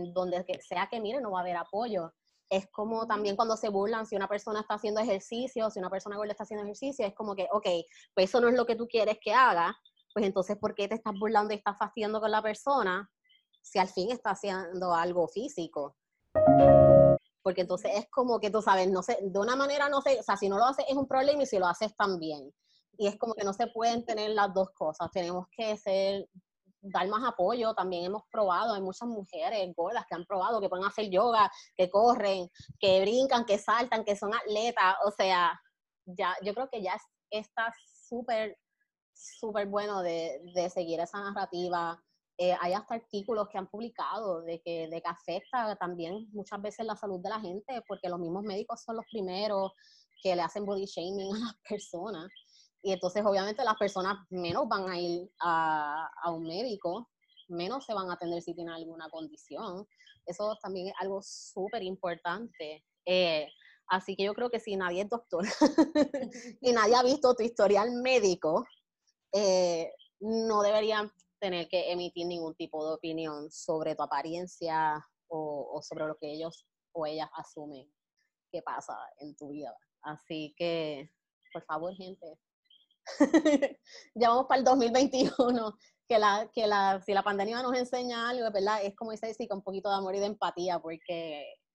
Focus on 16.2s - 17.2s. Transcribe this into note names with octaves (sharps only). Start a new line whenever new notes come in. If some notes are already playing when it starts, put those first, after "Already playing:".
D#5
C#3 F5
C#2 C#5
D#5
C#2
C#5
F3